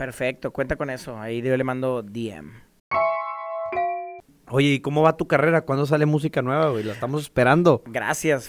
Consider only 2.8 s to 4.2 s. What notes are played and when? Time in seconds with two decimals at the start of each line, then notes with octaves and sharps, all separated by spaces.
2.91 E5 G#5 C6 C#6 C#7
3.72 F#4 F5 D7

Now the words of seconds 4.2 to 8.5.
Oye, ¿y cómo va tu carrera? ¿Cuándo sale música nueva, güey? La estamos esperando. Gracias.